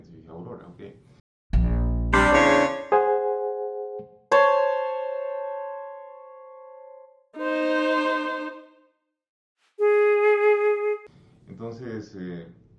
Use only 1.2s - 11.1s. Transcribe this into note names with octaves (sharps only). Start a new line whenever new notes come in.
A#1
C3 G3 D4 C5
E2 C#3 C#5
G#4 C5 F#5 G#5
C5 C#5 A5 C6
D#4 C5
G#4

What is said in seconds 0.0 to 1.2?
Entonces dije, Aurora, ok.